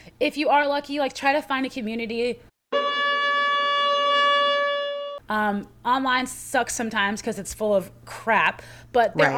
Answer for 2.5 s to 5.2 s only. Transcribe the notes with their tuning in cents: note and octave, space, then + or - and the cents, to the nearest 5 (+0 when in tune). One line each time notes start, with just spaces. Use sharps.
D5 -45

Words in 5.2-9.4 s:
Um, online sucks sometimes because it's full of crap, but there Right.